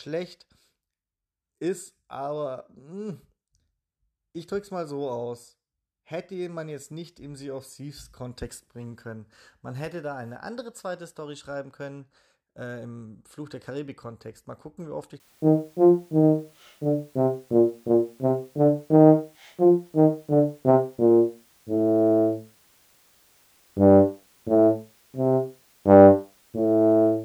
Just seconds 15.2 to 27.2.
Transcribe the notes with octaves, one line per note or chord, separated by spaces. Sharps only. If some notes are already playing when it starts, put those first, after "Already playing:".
D#3
F3
D#3
D3
C3
A#2
A#2
C3
D3
D#3
F3
D#3
D3
C3
A#2
A2
G2
A2
C3
G2
A2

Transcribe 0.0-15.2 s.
schlecht. Ist aber mh, hm, ich drück's mal so aus. Hätte man jetzt nicht im Sea of Thieves Kontext bringen können. Man hätte da eine andere zweite Story schreiben können, äh, im Fluch der Karibik Kontext. Mal gucken, wie oft ich